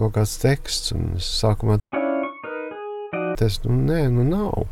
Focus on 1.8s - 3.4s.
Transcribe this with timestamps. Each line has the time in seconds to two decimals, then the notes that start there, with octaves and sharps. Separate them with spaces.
1.93 C#4 D4 E4 F4 C#5
2.23 C#6
2.44 D#4 A#4 B4
2.71 G#4
3.13 F3 D#4 F#4 D5 D#5